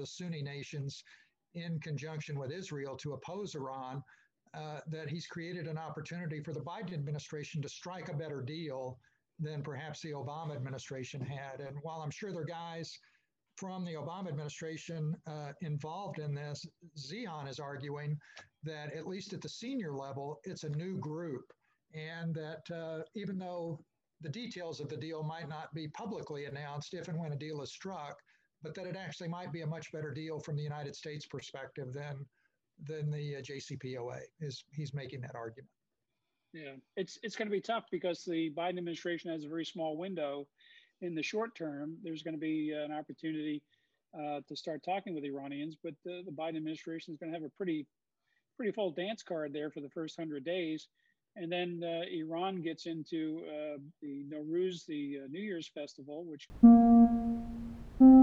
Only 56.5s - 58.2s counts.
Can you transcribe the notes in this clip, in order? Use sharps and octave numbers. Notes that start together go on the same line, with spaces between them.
A#3
C4